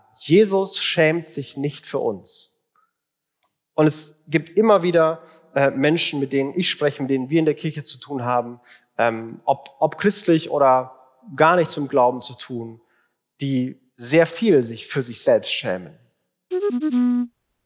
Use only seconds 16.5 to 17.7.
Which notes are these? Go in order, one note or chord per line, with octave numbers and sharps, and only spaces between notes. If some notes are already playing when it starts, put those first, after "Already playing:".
F#4
G#4
B3
D#4
B3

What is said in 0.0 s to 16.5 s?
Jesus schämt sich nicht für uns. Und es gibt immer wieder äh, Menschen, mit denen ich spreche, mit denen wir in der Kirche zu tun haben, ähm, ob, ob christlich oder gar nichts mit Glauben zu tun, die sehr viel sich für sich selbst schämen.